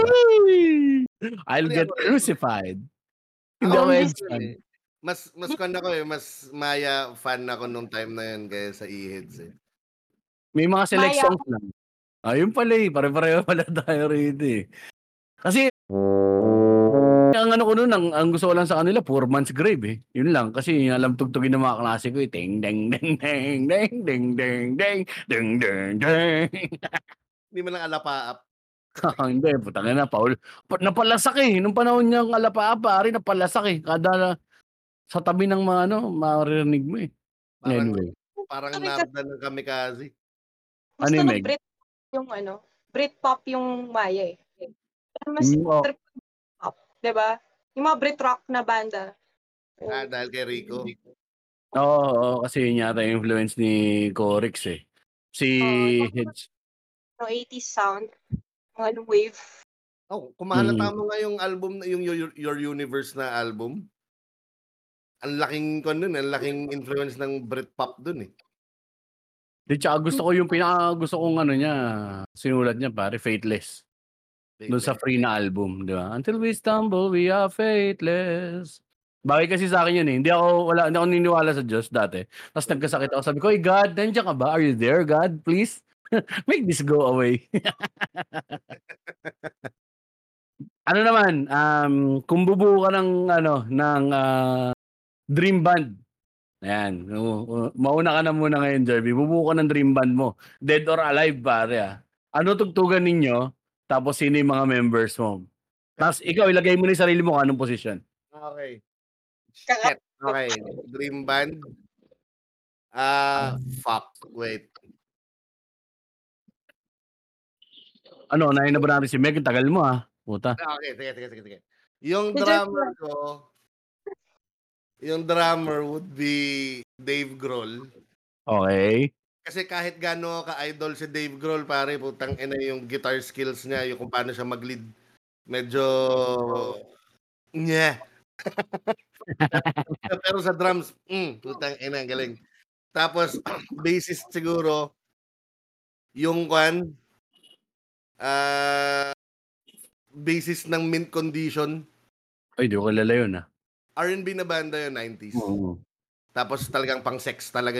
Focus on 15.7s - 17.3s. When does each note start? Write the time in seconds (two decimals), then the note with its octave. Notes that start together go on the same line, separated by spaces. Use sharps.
15.91 G2
16.41 A2
16.90 C#3